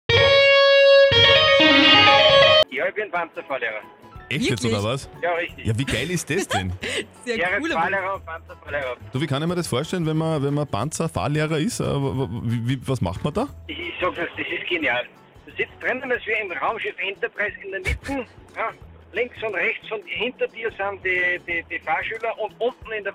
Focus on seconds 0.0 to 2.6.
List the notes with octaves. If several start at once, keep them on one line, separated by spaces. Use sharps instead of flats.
A#4
C#5
A#4
C#5
D#5
C#5
D#4
C#4
D#4
G#4
C#5
D#5
C#5
D#5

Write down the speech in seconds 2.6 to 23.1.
Ja, ich bin Panzerfahrlehrer. Echt jetzt Wirklich? oder was? Ja, richtig. Ja, wie geil ist das denn? Sehr Ja, cool. aber- Fahrlehrer und Panzerfahrlehrer. Du, wie kann ich mir das vorstellen, wenn man, wenn man Panzerfahrlehrer ist? Äh, w- w- wie, wie, was macht man da? Ich, ich sag das, das ist genial. Sitzt drinnen, als wir im Raumschiff Enterprise in der Mitte. Ja, links und rechts und hinter dir sind die, die, die Fahrschüler und unten in der